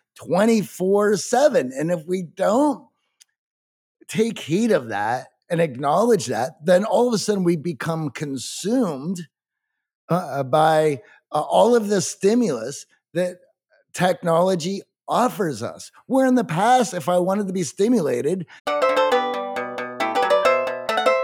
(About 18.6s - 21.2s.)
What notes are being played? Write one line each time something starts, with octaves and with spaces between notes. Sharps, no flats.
D3 D5 F#5
C5 E5
D3
A4 C5
B3 G4 B4
G3
B2
B2
A3 E4 G4
G4 B4
F#3
B4 D5
B2 C5 E5
B2
A3 E5
F#5
C5 E5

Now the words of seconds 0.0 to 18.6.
24 7. And if we don't take heed of that, and acknowledge that, then all of a sudden we become consumed uh, by uh, all of the stimulus that technology offers us. Where in the past, if I wanted to be stimulated,